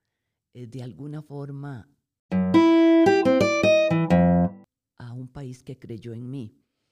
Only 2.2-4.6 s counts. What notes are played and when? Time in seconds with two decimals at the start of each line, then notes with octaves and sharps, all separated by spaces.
2.32 F#2
2.54 E4
3.06 G4
3.25 C4
3.41 D5
3.63 D#5
3.90 E3
4.10 F2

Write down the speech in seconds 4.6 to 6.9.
a un país que creyó en mí,